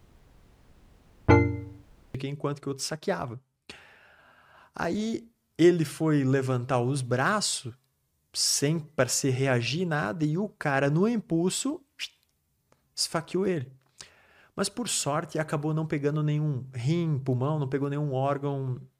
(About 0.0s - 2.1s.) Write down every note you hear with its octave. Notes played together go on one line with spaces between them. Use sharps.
F#2 A#2 D4 A#4 C7